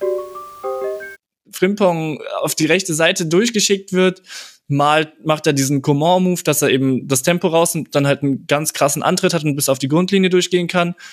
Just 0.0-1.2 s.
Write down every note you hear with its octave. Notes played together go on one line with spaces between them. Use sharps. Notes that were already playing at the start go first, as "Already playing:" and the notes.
F#4 G4 D5
C#6
D6
G4 C5 G5 D#6
G4 D#5
G6 C#7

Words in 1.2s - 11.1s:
Frimpong auf die rechte Seite durchgeschickt wird, mal macht er diesen Coman-Move, dass er eben das Tempo raus und dann halt einen ganz krassen Antritt hat und bis auf die Grundlinie durchgehen kann.